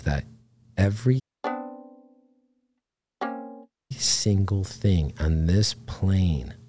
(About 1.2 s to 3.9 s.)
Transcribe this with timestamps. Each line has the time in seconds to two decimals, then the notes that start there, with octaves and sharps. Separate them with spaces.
1.44 B3 C4 D4
3.21 A#3 C4 C#4